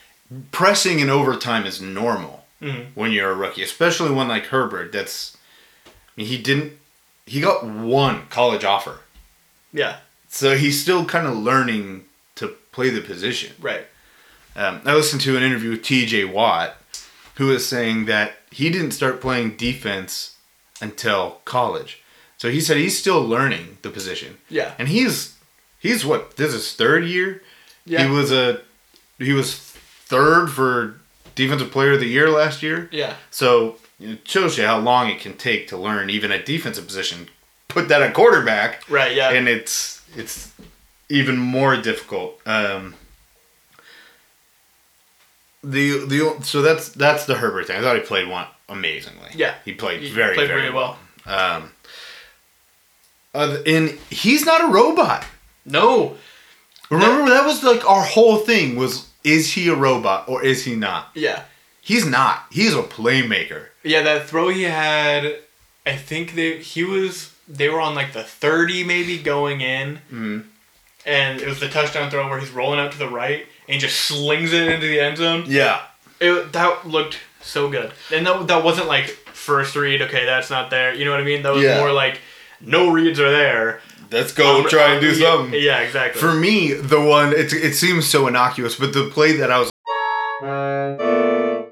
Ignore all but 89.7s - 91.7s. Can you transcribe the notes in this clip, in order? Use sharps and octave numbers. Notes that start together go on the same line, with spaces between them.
A4 C#5 A#5
C#3
A#2 A3 B3 D5